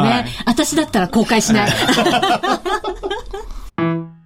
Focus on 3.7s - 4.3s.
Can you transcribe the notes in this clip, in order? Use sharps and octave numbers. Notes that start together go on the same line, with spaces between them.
E3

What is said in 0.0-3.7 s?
はい、私だったら公開しない。